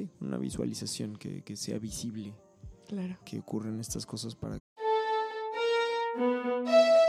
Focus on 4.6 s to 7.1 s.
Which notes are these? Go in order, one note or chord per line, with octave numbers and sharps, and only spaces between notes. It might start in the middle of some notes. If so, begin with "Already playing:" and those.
A4
A#4
B3
E5